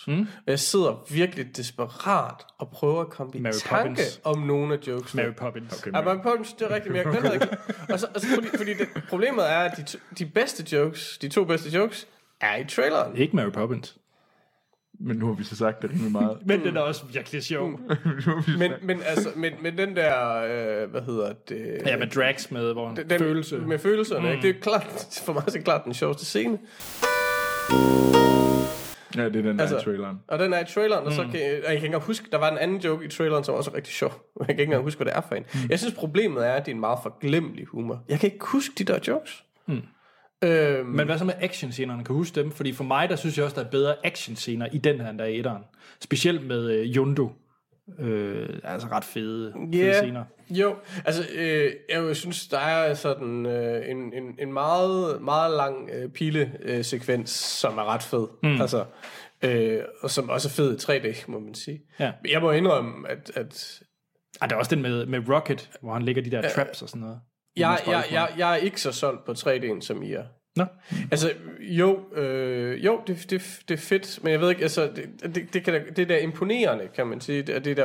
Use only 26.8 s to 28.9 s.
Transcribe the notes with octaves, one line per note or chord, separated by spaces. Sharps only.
B4 D5
C2 A#4
A#4 D#5